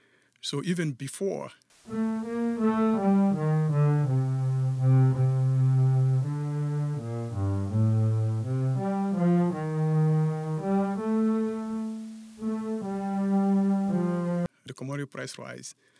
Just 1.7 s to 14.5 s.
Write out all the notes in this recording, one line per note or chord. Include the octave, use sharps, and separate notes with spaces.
A3
A#3
A3
G3
D#3
D3
C3
C3
C3
D3
A#2
G2
A2
C3
G3
F3
D#3
G3
A3
A3
G3
F3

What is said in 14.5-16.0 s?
the commodity price rise,